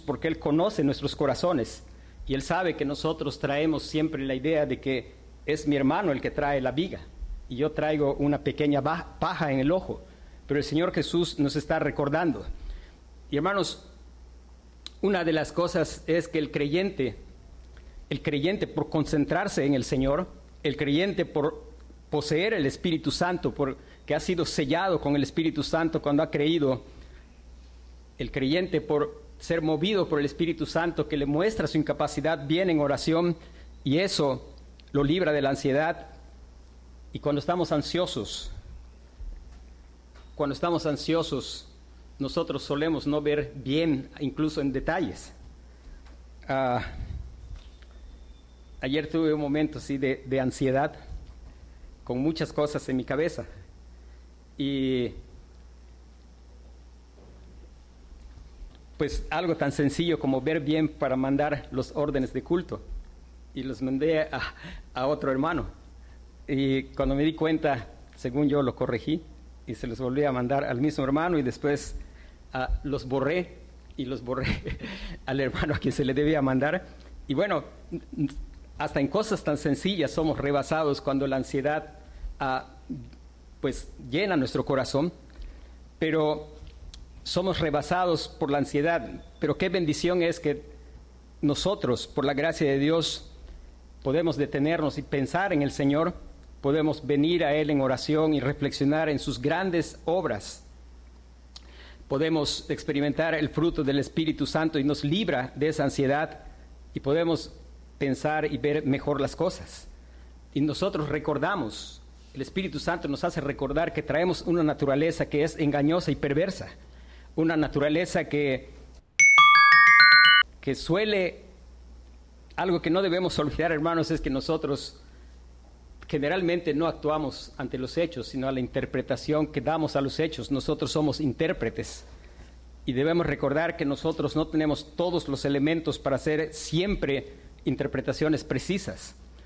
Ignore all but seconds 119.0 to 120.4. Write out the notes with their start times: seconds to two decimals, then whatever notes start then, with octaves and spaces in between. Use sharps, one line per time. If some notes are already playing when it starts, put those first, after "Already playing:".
119.19 C#7
119.38 D6
119.55 G#6
119.72 A#6
119.87 C7
120.00 F#6
120.12 F#6
120.25 F#7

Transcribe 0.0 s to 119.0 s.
Porque Él conoce nuestros corazones y Él sabe que nosotros traemos siempre la idea de que es mi hermano el que trae la viga y yo traigo una pequeña paja en el ojo. Pero el Señor Jesús nos está recordando. Y hermanos, una de las cosas es que el creyente, el creyente por concentrarse en el Señor, el creyente por poseer el Espíritu Santo, porque ha sido sellado con el Espíritu Santo cuando ha creído, el creyente por ser movido por el Espíritu Santo que le muestra su incapacidad, viene en oración y eso lo libra de la ansiedad. Y cuando estamos ansiosos, cuando estamos ansiosos, nosotros solemos no ver bien, incluso en detalles. Ah, ayer tuve un momento así de, de ansiedad, con muchas cosas en mi cabeza. Y pues algo tan sencillo como ver bien para mandar los órdenes de culto. Y los mandé a, otro hermano. Y cuando me di cuenta, según yo lo corregí y se los volví a mandar al mismo hermano y después los borré y los borré al hermano a quien se le debía mandar. Y bueno, hasta en cosas tan sencillas somos rebasados cuando la ansiedad ah, pues llena nuestro corazón. Pero somos rebasados por la ansiedad, pero qué bendición es que nosotros, por la gracia de Dios, podemos detenernos y pensar en el Señor, podemos venir a Él en oración y reflexionar en sus grandes obras. Podemos experimentar el fruto del Espíritu Santo y nos libra de esa ansiedad y podemos pensar y ver mejor las cosas. Y nosotros recordamos, el Espíritu Santo nos hace recordar que traemos una naturaleza que es engañosa y perversa una naturaleza que,